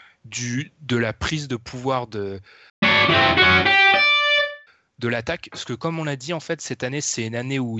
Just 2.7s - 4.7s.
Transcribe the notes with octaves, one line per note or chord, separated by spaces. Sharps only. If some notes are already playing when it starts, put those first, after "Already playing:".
D4 C#5
E3 C4
C#4 F#4
G4
D5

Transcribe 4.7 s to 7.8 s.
de l'attaque. Parce que comme on l'a dit, en fait, cette année, c'est une année où au